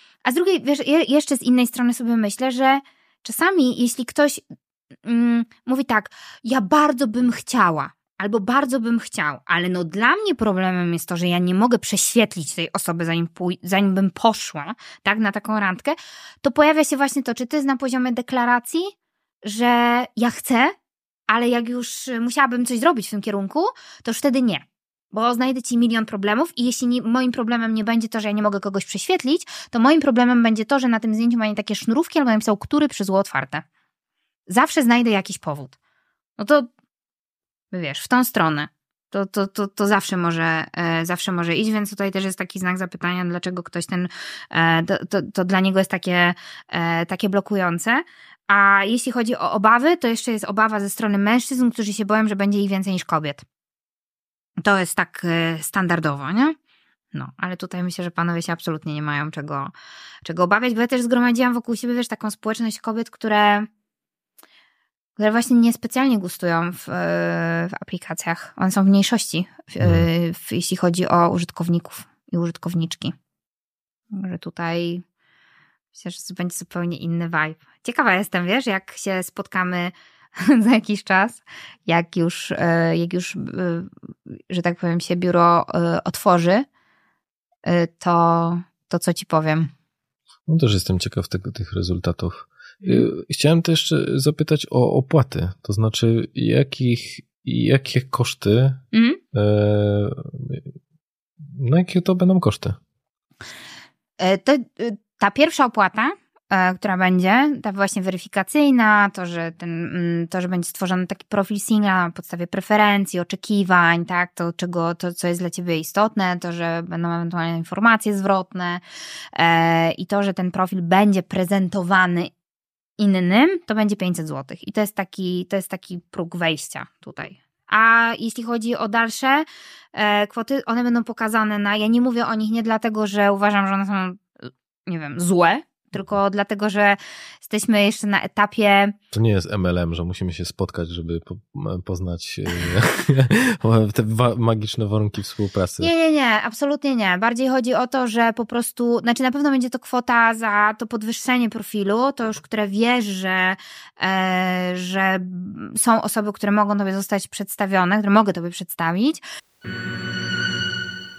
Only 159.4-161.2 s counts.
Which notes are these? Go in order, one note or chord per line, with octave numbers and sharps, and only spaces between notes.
G2 A#2 F#3 F#6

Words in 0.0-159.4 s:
a z drugiej, wiesz, jeszcze z innej strony sobie myślę, że czasami, jeśli ktoś mm, mówi tak, ja bardzo bym chciała, albo bardzo bym chciał, ale no dla mnie problemem jest to, że ja nie mogę prześwietlić tej osoby, zanim, pój- zanim bym poszła, tak, na taką randkę, to pojawia się właśnie to, czy to jest na poziomie deklaracji, że ja chcę, ale jak już musiałabym coś zrobić w tym kierunku, to już wtedy nie. Bo znajdę ci milion problemów i jeśli nie, moim problemem nie będzie to, że ja nie mogę kogoś prześwietlić, to moim problemem będzie to, że na tym zdjęciu mają takie sznurówki albo napisał, który przy zło otwarte. Zawsze znajdę jakiś powód. No to wiesz, w tą stronę. To, to, to, to zawsze, może, e, zawsze może iść, więc tutaj też jest taki znak zapytania, dlaczego ktoś ten, e, to, to, to dla niego jest takie, e, takie blokujące. A jeśli chodzi o obawy, to jeszcze jest obawa ze strony mężczyzn, którzy się boją, że będzie ich więcej niż kobiet. To jest tak standardowo, nie? No, ale tutaj myślę, że panowie się absolutnie nie mają czego, czego obawiać, bo ja też zgromadziłam wokół siebie, wiesz, taką społeczność kobiet, które które właśnie niespecjalnie gustują w, w aplikacjach. One są w mniejszości, w, mhm. w, jeśli chodzi o użytkowników i użytkowniczki. Że tutaj myślę, że będzie zupełnie inny vibe. Ciekawa jestem, wiesz, jak się spotkamy za jakiś czas, jak już, e, jak już, e, że tak powiem, się biuro e, otworzy, to, to co ci powiem. No też jestem ciekaw tego, tych rezultatów. Y, chciałem też zapytać o opłaty, to znaczy jakich, jakie koszty, mm. no jakie to będą koszty? E, to, ta pierwsza opłata, e, która będzie, ta właśnie weryfikacyjna, to że, ten, mm, to, że będzie stworzony taki profil singla na podstawie preferencji, oczekiwań, tak, to, czego, to co jest dla Ciebie istotne, to, że będą ewentualnie informacje zwrotne e, i to, że ten profil będzie prezentowany innym, to będzie 500 zł. I to jest taki, to jest taki próg wejścia tutaj. A jeśli chodzi o dalsze e, kwoty, one będą pokazane na. Ja nie mówię o nich nie dlatego, że uważam, że one są, nie wiem, złe, tylko dlatego, że jesteśmy jeszcze na etapie. To nie jest MLM, że musimy się spotkać, żeby po, poznać e, te magiczne warunki współpracy. Nie, nie, nie, absolutnie nie. Bardziej chodzi o to, że po prostu, znaczy na pewno będzie to kwota za to podwyższenie profilu, to już, które wiesz, że, e, że są osoby, które mogą tobie zostać przedstawione, które mogę tobie przedstawić,